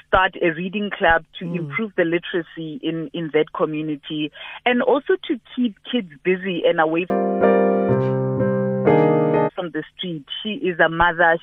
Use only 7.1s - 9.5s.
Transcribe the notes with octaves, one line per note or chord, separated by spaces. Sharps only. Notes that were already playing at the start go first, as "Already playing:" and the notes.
Already playing: G3 C4 F4 A#4 D5
G3 C4 F4 A#4 D5
C3 G3 C4
C3 G3 C4
D#3 A#3 D4 G#4 D#5
D4 G#4 D#5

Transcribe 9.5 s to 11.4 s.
from the street. She is a mother,